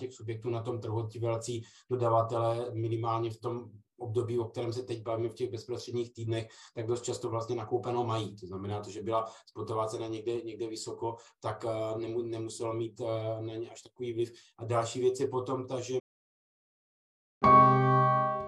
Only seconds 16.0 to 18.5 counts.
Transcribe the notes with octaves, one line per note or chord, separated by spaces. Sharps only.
C3 G#3 G4 D#5 C#6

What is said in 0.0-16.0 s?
těch subjektů na tom trhu, ti velcí dodavatele minimálně v tom období, o kterém se teď bavíme v těch bezprostředních týdnech, tak dost často vlastně nakoupeno mají. To znamená, to, že byla spotová cena někde, někde vysoko, tak uh, nemu, nemuselo mít uh, na ně až takový vliv. A další věc je potom ta, že